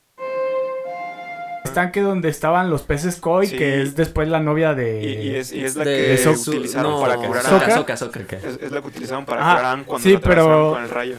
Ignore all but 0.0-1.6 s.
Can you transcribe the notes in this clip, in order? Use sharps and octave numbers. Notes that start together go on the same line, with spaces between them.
C5
F5